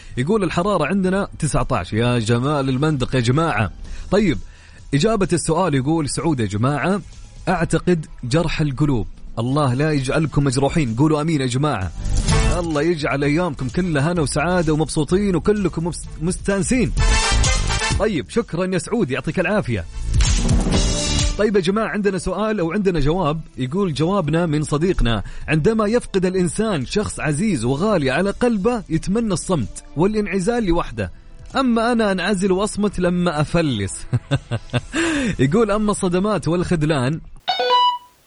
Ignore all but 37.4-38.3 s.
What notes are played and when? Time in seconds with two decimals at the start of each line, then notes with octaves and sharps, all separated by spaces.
37.49 F#5
37.59 B4
37.70 B5